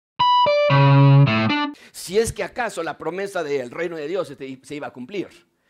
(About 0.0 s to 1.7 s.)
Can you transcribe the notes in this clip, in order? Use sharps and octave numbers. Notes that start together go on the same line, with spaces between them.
B5
D5
C#3
A2
D4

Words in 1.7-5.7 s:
si es que acaso la promesa del reino de Dios se iba a cumplir.